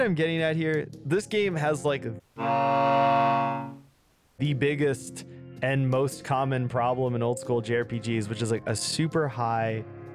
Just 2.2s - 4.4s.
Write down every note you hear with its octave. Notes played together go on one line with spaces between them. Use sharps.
A#2 C#3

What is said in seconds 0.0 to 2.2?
I'm getting at here? This game has like